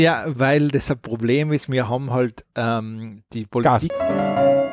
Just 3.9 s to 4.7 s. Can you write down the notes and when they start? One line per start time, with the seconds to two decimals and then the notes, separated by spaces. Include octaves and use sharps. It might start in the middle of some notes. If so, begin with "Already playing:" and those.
Already playing: C#5
4.00 E5
4.09 D3 G3 D4
4.19 F5
4.36 C#3 F5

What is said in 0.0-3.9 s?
Äh, ja, weil das ein Problem ist, wir haben halt ähm, die Politik.